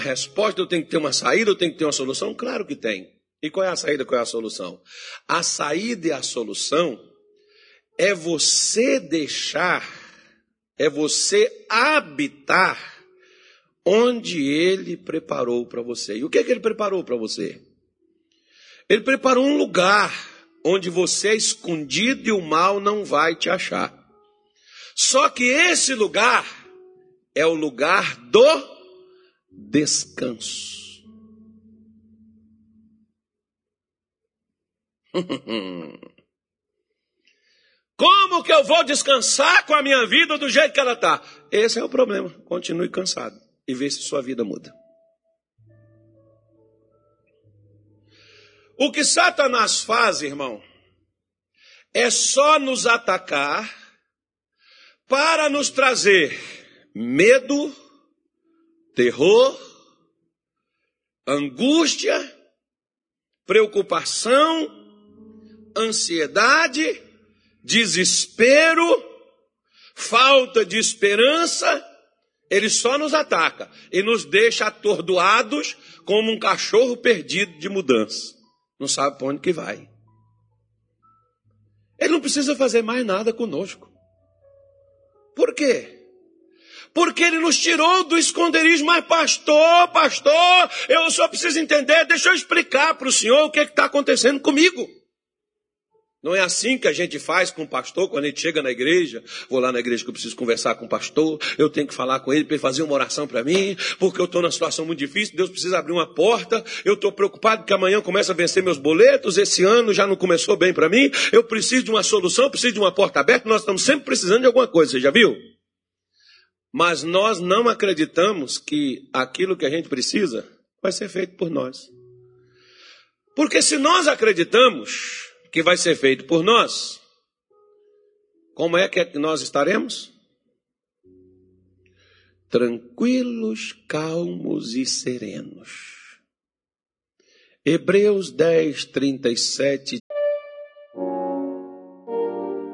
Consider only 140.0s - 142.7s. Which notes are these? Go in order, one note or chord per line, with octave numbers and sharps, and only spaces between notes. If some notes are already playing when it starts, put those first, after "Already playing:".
D5
A#2 F#3 C#4
A#2 G3 A#3 D4 A#4
G4